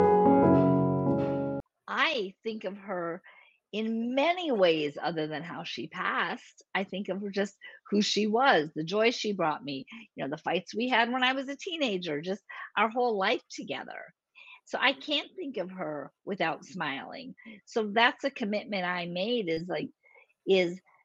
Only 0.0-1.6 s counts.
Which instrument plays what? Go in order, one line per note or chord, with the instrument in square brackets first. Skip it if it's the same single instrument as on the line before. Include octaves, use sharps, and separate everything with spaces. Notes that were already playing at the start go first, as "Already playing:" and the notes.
Already playing: [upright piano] F#2 F#3 G#4 B4
C#4
F#2 C#3 F#3 E4
E3 G#3 C#4